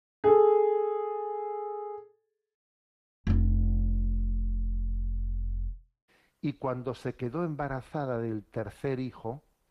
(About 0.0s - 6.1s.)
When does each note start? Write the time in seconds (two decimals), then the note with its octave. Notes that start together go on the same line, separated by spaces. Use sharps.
0.24 G#4 A4
3.27 F1 D4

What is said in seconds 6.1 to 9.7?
y cuando se quedó embarazada del tercer hijo,